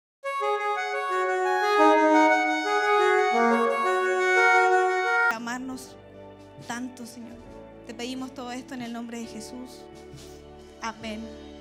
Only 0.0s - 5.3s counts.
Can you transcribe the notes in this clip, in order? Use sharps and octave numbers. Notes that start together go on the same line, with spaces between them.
C#5
G#4
G#4
F#5
C#5
F#4
F#4
G#5
G#4
D#4
D#4
F#5
F#5
F#5
G#4
G#4
F#4
F#5
A#3
C#5
C#5
F#4
F#4
F#5
A#4
F#4
F#4
F#5
A#4